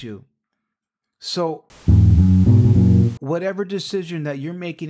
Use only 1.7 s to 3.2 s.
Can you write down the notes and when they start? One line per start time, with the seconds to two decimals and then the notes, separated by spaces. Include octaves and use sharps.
1.88 E2 G#2
2.17 F#2
2.46 G#2 B2
2.64 G#2
2.75 F#2 A#2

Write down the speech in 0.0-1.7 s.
you. So